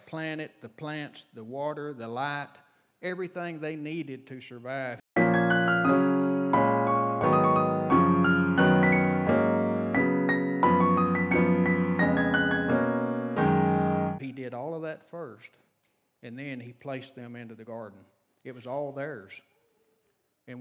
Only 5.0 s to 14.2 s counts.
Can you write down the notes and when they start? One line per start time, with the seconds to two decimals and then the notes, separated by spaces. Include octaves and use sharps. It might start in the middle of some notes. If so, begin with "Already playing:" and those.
5.16 A#2 F3 A#3 C#4 B6
5.34 G#6
5.50 F#6
5.68 F6
5.85 C#3 F#3 C#4 D#6
6.53 A#2 G#3 C#4 B5
6.87 C#6
7.21 G#2 D#3 F#3 B3 C#6
7.33 D#6
7.44 C#6
7.56 D#6
7.90 F#2 C#3 F3 C#6
8.24 F6
8.58 F#2 D#3 F#3 B3 F#6
8.83 B6
8.92 C#7
9.27 G#2 F#3 A#3 C#4
9.94 C#3 F#3 B3 B6
10.29 A#6
10.63 F#2 F3 B3 B5
10.80 C#6
10.97 D#6
11.15 B6
11.31 F#2 F3 B3 C#7
11.66 B6
11.99 F2 C#3 G#3 B3 A#6
12.17 G#6
12.34 F#6
12.51 G#6
12.68 B2 A#3 C#4
13.37 F#2 D#3 G#3